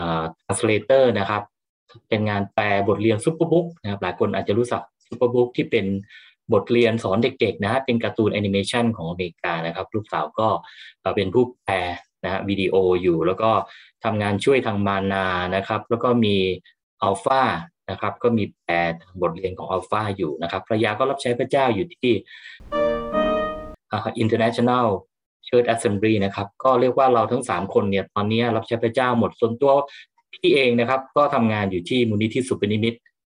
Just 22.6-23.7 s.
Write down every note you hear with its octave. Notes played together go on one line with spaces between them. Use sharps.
D#3 A#3 D#4 D5
D3 G3 A#3 D#4 D#5